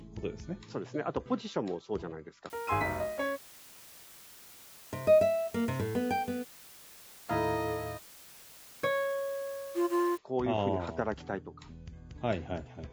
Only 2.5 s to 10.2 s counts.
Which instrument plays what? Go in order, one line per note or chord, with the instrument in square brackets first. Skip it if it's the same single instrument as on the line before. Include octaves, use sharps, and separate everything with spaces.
[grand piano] A#4
G#1 G#4 G#5 C6 E6 D#7
F1 B1 D#4 B6
D#5
C#4 C#5
[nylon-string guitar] C3
D#5
E5
A#3
C3
A2
B3
G5
B3
[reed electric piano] D#2 A2 F5 [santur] D#4 E4 [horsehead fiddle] A4 [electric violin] D#5
[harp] C#5
[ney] F4
F4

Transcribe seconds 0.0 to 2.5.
ことですね。そうですね。あとポジションもそうじゃないですか。